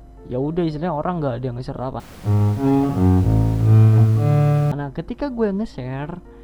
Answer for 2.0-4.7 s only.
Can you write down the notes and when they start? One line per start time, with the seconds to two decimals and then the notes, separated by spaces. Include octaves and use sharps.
2.24 G#2
2.60 C#3
2.94 F#2
3.26 A1
3.64 A2
4.17 D3